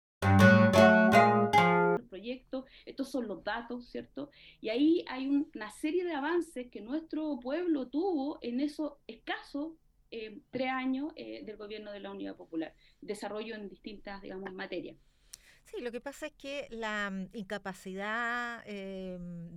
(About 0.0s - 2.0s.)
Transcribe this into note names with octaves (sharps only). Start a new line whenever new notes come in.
G2
A2 F#3
F#3 A3 F#4
A#2 G#3 F5
F3 G#4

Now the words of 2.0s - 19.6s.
los proyectos, estos son los datos, ¿cierto? Y ahí hay una serie de avances que nuestro pueblo tuvo en esos escasos eh, tres años del gobierno de la Unidad Popular, desarrollo en distintas, digamos, materias. Sí, lo que pasa es que la mm, incapacidad em,